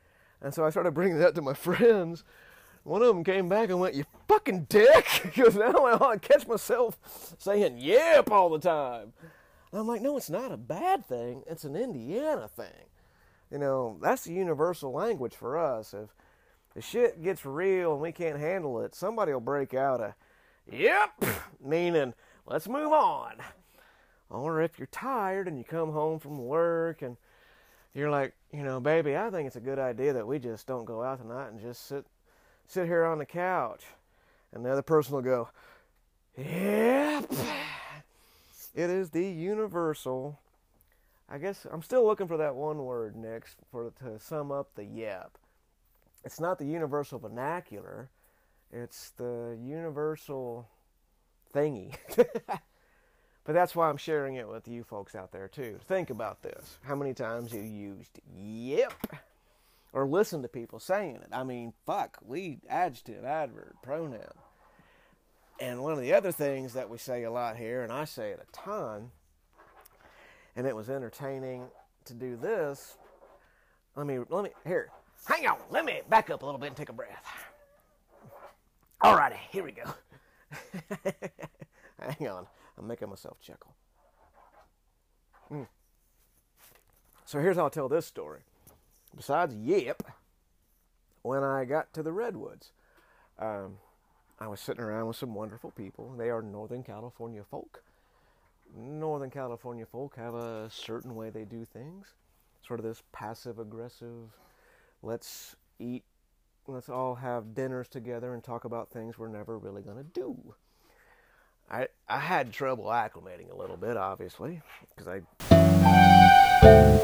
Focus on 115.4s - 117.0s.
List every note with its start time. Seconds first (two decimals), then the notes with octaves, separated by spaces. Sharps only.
115.51 F#2 E3 F#3 E5
115.86 F#5 G5 A5
116.62 D2 G#2 B2 A4 C5 E5